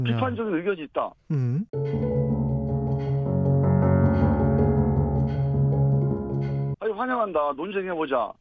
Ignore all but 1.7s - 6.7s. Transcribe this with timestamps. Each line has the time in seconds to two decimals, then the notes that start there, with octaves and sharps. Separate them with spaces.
1.73 C#3 A4
1.93 D2
2.02 B4
2.11 C#3
2.30 D2
2.49 C#3
2.69 C#3
2.87 C#3
3.07 C#3
3.26 F#2
3.45 C#3
3.63 F#2
3.82 F#2
4.02 D2
4.21 D2
4.39 C#3
4.58 D2 G#4
4.77 D2
4.96 D2
5.16 C#3
5.34 C#3
5.53 C#2
5.72 C#3 C#4
5.92 C#2
6.01 F4
6.10 C#2
6.30 C#3
6.48 C#3